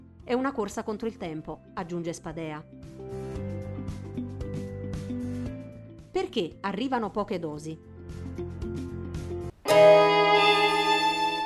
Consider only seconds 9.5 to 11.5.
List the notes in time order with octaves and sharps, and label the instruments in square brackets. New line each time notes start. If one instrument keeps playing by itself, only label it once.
[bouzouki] E3 D#4 D#5 [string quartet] G#4
[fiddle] A5